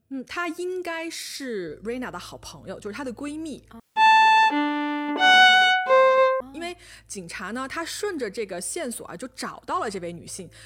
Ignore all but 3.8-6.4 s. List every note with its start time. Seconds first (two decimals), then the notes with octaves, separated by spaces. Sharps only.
3.97 A5
4.53 D4
5.19 F#5
5.87 C5